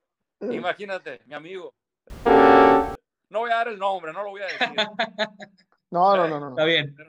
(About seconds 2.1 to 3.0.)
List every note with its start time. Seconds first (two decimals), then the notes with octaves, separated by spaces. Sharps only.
2.27 D3 A#3 C#4 F#4 G4 A4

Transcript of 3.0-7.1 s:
No voy a dar el nombre, no lo voy a decir. no, no, no, no. Está bien.